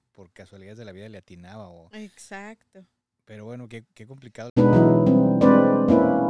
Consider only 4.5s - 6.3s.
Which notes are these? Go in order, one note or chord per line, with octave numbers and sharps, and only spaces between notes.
B2 G#3 B3 D4 D#4 B4
E3 F#3 E4
G3 C4
G#3 C4 D4 B4 C5 D5
A#3 C#4 E4 B4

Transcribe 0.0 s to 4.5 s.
por casualidades de la vida le atinaba o... Exacto. pero bueno, qué, qué complicado.